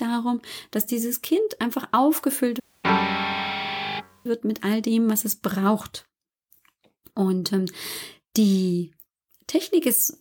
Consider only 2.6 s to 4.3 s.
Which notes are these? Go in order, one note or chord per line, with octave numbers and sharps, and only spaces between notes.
F#2 G3 G#3 G4 A4